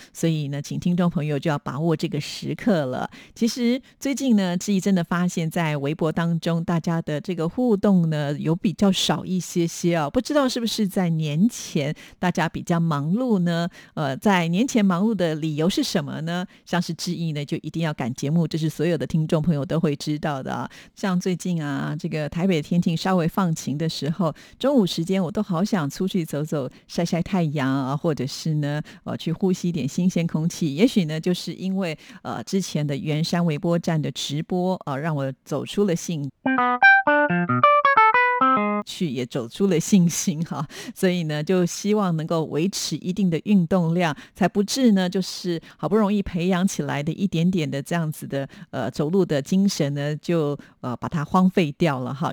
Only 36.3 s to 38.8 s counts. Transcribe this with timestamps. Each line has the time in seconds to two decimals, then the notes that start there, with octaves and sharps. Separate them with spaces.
36.46 C4
36.58 B3
36.83 G5
37.07 D4
37.30 F3
37.49 B2
37.63 D5
37.85 C#5
37.97 A4
38.14 B4
38.41 C4
38.57 G#3